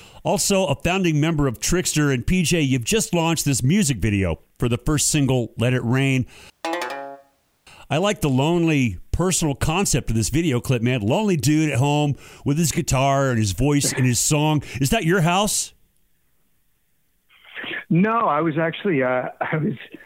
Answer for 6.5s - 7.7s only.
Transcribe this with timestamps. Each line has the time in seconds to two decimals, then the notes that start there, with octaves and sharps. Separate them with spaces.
6.65 E3
6.73 F3
6.82 B2
6.90 C#3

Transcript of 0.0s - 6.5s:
Also, a founding member of Trixter. And PJ, you've just launched this music video for the first single, Let It Rain.